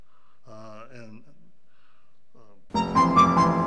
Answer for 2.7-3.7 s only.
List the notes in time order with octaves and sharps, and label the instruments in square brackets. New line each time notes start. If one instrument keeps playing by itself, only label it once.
[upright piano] F1 [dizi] A#5
[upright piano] F2 [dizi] C6
[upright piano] E3
[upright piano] F1 [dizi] D6
[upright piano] F2 E3 [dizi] C6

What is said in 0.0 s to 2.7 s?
Uh, and uh,